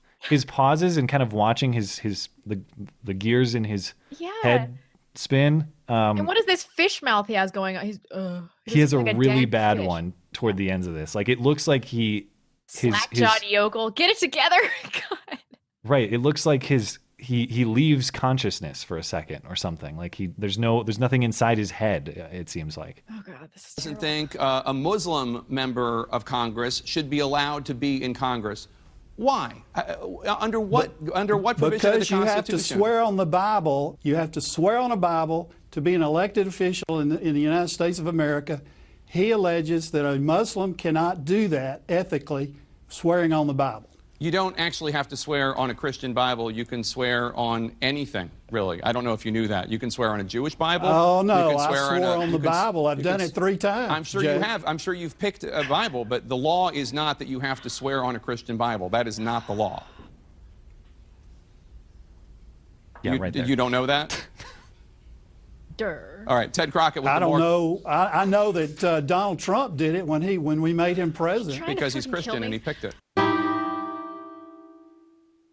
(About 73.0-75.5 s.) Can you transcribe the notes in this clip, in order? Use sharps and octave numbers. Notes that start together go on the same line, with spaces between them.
D#4 E4 G4